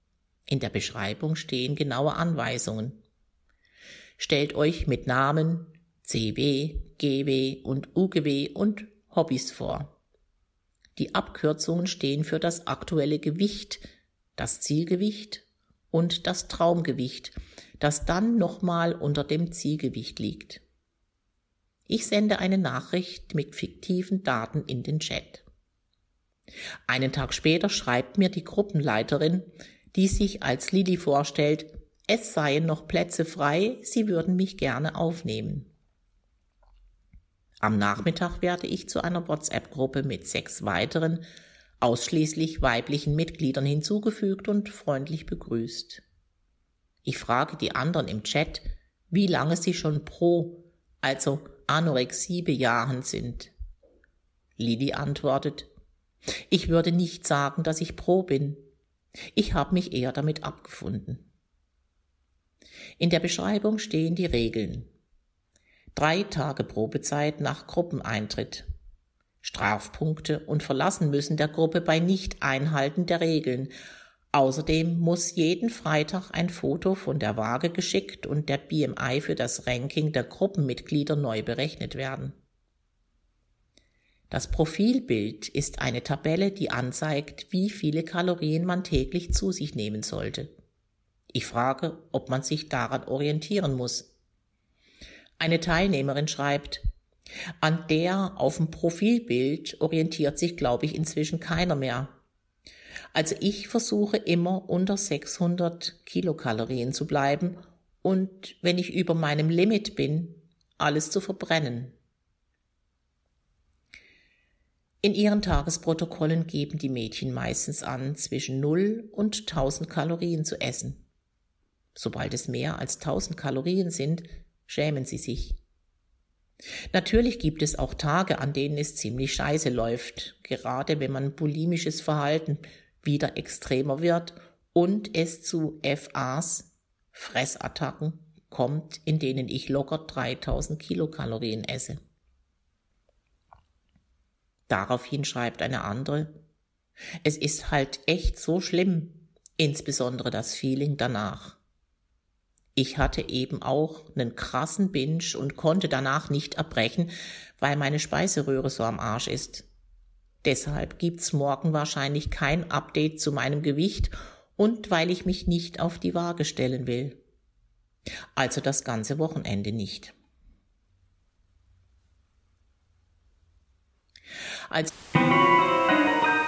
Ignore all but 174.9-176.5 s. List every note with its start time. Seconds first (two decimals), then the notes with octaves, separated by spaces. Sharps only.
175.15 E3 B3 C4
175.30 F4 F#4 C#5 B5 C#6
175.59 E4 C5
175.89 D4 D#4 C#5 D#5 F#5
176.07 A#4
176.22 A#4 D#6 G6